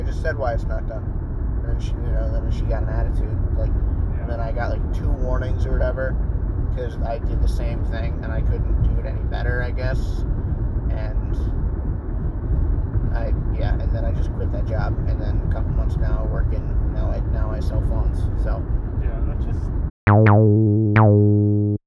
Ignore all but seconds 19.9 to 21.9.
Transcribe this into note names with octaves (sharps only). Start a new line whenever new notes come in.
G#2
A2
G#2
A2
G#2
A2
G#2
A2
G#2
A2
G#2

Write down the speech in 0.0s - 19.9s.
I just said why it's not done. And she, you know, then she got an attitude. Like, and then I got like two warnings or whatever because I did the same thing and I couldn't do it any better, I guess. And I, yeah, and then I just quit that job. And then a couple months now working. Now I now I sell phones. So Yeah, that just